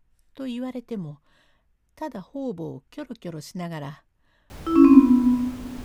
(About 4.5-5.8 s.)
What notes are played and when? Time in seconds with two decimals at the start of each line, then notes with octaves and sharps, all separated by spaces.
4.67 E4
4.76 C#4
4.84 C4
4.93 B3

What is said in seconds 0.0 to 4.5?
と言われてもただ方々をキョロキョロしながら